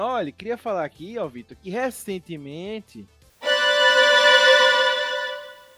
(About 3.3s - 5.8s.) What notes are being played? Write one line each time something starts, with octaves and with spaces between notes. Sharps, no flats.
C5 D5 B5 F#6 A6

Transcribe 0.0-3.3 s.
Olha, queria falar aqui, Alvito, que recentemente